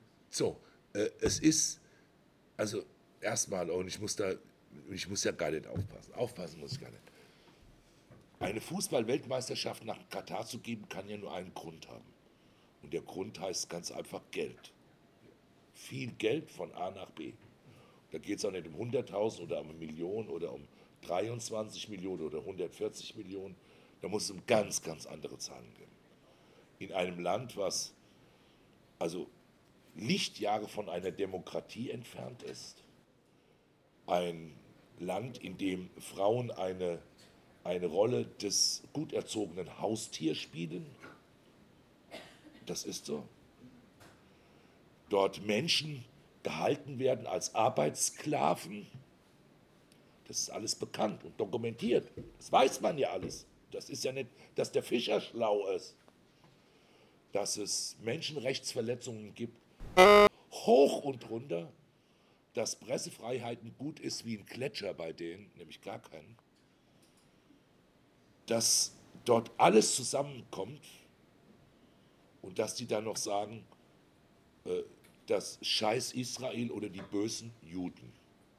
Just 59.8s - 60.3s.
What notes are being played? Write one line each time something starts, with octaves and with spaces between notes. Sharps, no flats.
F#3
G#3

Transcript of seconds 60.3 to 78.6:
hoch und runter, dass Pressefreiheiten gut ist wie ein Gletscher bei denen, nämlich gar keinen. Dass dort alles zusammenkommt und dass die dann noch sagen, äh, das Scheiß Israel oder die bösen Juden.